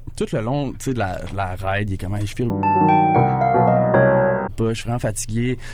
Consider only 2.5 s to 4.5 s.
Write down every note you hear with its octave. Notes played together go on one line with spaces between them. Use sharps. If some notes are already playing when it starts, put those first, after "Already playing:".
Already playing: G2 D#3 F#3
A5
F#3
D#3
G5
C2 F#5
F5
B2 F#3
D#5
C2 C#5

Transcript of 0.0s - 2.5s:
tout le long, tu sais, de la, de la ride, il est comme, je file